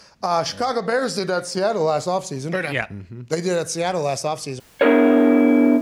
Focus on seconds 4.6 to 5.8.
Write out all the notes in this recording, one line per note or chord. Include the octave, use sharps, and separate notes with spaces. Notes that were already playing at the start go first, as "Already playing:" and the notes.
B3 D4 E4 G#4 A#4 C#5